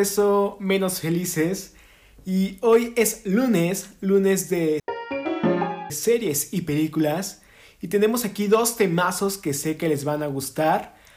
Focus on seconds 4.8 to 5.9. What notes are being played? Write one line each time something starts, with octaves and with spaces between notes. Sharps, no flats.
A#4
C#4 D7
D#4 E4 F#4 F#5
F3 G3 G#3 C#4 D#4 F4
G4 G#5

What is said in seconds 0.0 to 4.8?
eso menos felices. Y hoy es lunes, lunes de